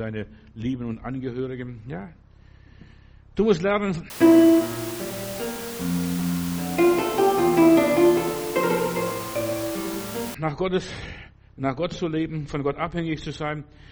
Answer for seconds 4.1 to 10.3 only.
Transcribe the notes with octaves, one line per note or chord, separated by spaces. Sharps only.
A#2 E4
A#2
G3
A#3
F2
F2
D3
F4
A3 A4
G4
E2 F4
E4
E2 D4
F4
D3 A4
F3 C5
A#4
A4
A#4
A2 C5
A2 D5
G3
A#3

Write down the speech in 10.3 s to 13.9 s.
nach Gottes, nach Gott zu leben, von Gott abhängig zu sein